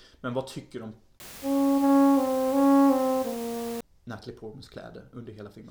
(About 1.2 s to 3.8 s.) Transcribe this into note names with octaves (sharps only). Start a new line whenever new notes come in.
C#4
C#4
C4
C#4
C4
A#3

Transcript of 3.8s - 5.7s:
Natalie Portmans kläder under hela filmen?